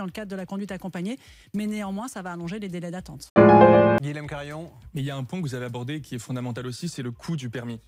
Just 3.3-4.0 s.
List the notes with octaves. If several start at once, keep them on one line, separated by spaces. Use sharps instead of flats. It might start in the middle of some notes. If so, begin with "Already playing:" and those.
A2 F3 G#3 D5
G#5
C5
D5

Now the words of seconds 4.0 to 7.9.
Guilhem Carayon Mais il y a un point que vous avez abordé qui est fondamental aussi, c'est le coût du permis.